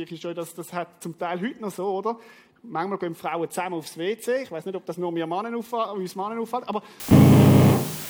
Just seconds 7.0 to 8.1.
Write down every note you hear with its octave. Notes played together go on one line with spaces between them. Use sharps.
G2 C3 D#3 G#3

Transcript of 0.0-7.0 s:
Wirklich schon, das, das hat zum Teil heute noch so, oder? Manchmal gehen Frauen zusammen aufs WC. Ich weiß nicht, ob das nur mir Männer auffällt, uns Männer auffällt, aber